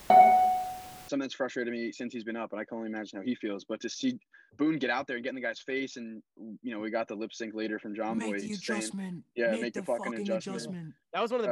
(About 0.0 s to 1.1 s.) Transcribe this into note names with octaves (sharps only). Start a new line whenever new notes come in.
F#5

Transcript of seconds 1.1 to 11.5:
something that's frustrated me since he's been up, and I can only imagine how he feels. But to see Boone get out there and get in the guy's face, and you know we got the lip sync later from John make Boy the saying, adjustment. Yeah, make the fucking adjustment. That was one of the